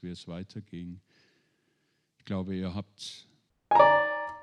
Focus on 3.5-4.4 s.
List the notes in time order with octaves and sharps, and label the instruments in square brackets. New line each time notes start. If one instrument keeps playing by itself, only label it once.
[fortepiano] G#5
A#5
D5